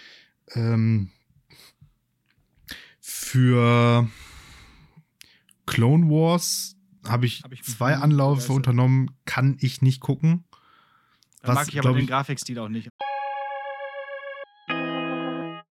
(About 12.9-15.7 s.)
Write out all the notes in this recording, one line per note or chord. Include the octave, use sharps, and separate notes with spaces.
C#5 G#5
E3 C4 G#4 D#5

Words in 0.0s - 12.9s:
Ähm, für Clone Wars habe ich, hab ich zwei Anläufe unternommen, kann ich nicht gucken. Da was, mag ich aber den Grafikstil auch nicht.